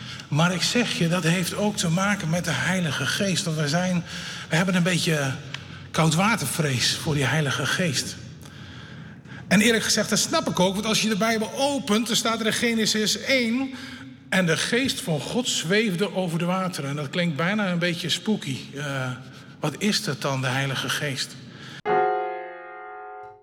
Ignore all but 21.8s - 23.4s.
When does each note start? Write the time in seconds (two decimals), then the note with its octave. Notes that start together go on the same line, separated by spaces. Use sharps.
21.86 F3 F#4 G#4